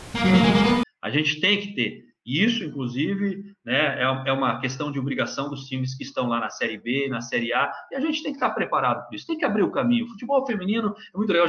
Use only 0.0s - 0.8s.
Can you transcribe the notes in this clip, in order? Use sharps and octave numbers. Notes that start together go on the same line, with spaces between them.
A#3
F#3
A#3
G#3
A#3
B3